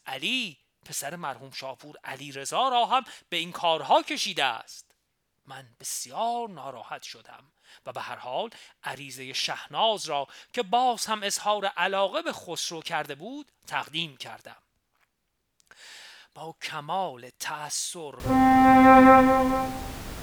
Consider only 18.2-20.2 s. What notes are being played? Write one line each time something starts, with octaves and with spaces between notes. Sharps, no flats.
C4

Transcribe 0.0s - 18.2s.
علی پسر مرحوم شاپور علی رضا را هم به این کارها کشیده است. من بسیار ناراحت شدم. و به هر حال عریضه شهناز را که باز هم اظهار علاقه به خسرو کرده بود تقدیم کردم. با کمال تأثر